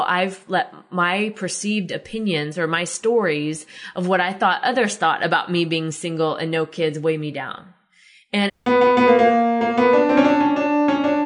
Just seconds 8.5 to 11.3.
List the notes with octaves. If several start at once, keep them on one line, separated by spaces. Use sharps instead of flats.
B3
B3
B3
A#3
A#3
A#3
B3
D4
C4
C#4
D4
C#4
D4
C#4
D4